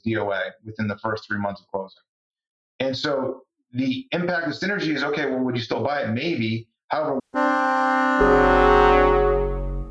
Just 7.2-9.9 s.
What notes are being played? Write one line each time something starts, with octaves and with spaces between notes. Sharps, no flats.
C4 D4
F#1 F#3 G#4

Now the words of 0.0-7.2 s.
DOA within the first three months of closing. And so the impact of synergy is okay, well, would you still buy it? Maybe. However,